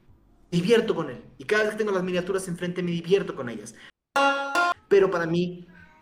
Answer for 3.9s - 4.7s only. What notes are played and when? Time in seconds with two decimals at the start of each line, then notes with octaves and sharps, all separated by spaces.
4.16 C#4
4.55 F4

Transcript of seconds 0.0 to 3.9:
divierto con él. Y cada vez que tengo las miniaturas enfrente me divierto con ellas.